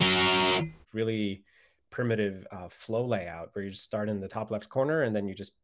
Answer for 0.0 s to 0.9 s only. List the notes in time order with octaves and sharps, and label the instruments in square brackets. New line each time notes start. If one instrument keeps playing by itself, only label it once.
[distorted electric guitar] F#3 A#4